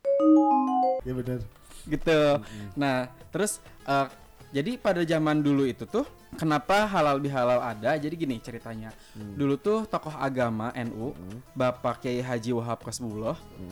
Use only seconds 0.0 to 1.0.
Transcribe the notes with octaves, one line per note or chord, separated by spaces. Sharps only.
C#5
D#4
G#5
C4
F#5
C5